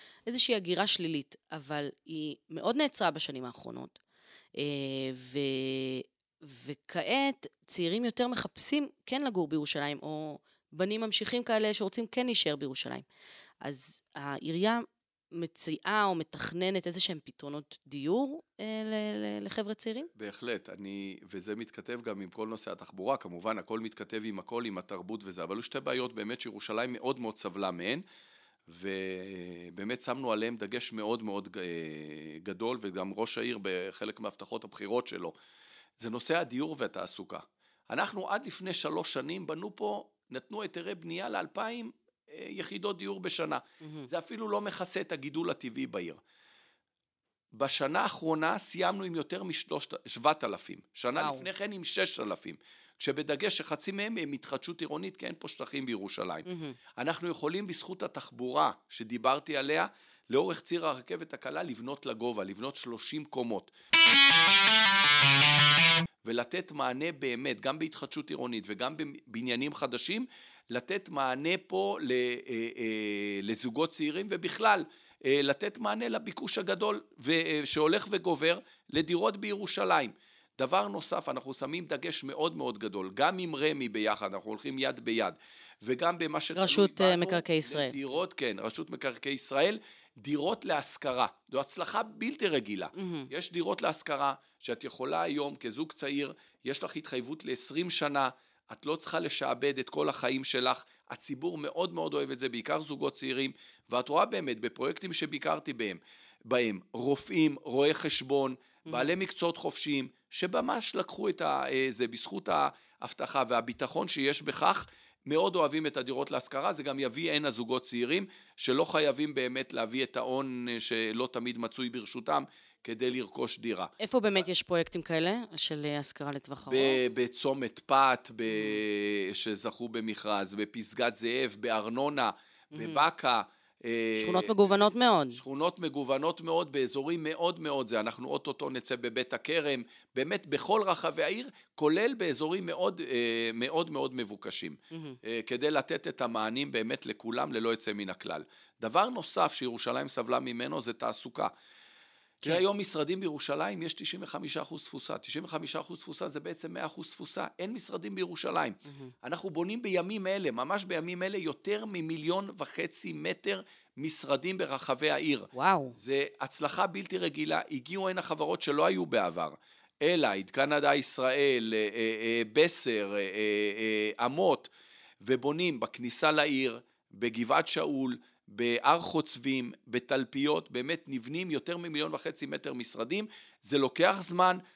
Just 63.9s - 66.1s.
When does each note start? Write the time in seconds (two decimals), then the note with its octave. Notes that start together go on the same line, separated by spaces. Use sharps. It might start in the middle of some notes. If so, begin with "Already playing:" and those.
63.94 E4
64.06 A#3
64.11 C#4
64.30 E3
64.48 G3
64.67 A3
64.85 G3
65.04 D3
65.22 C#3
65.41 D3
65.59 D3
65.78 E3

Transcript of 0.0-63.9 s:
איזושהי הגירה שלילית, אבל היא מאוד נעצרה בשנים האחרונות. אה, ו... וכעת צעירים יותר מחפשים כן לגור בירושלים, או בנים ממשיכים כאלה שרוצים כן להישאר בירושלים. אז העירייה מציעה או מתכננת איזה שהם פתרונות דיור אה, לחבר'ה צעירים? בהחלט, אני, וזה מתכתב גם עם כל נושא התחבורה, כמובן הכל מתכתב עם הכל, עם התרבות וזה, אבל היו שתי בעיות באמת שירושלים מאוד מאוד סבלה מהן, ובאמת שמנו עליהם דגש מאוד מאוד אה, גדול, וגם ראש העיר בחלק מהבטחות הבחירות שלו, זה נושא הדיור והתעסוקה. אנחנו עד לפני שלוש שנים בנו פה נתנו היתרי בנייה לאלפיים אה, יחידות דיור בשנה. Mm-hmm. זה אפילו לא מכסה את הגידול הטבעי בעיר. בשנה האחרונה סיימנו עם יותר משבעת אלפים, שנה וואו. לפני כן עם שש אלפים, כשבדגש שחצי מהם הם התחדשות עירונית, כי אין פה שטחים בירושלים. Mm-hmm. אנחנו יכולים בזכות התחבורה שדיברתי עליה, לאורך ציר הרכבת הקלה לבנות לגובה, לבנות 30 קומות,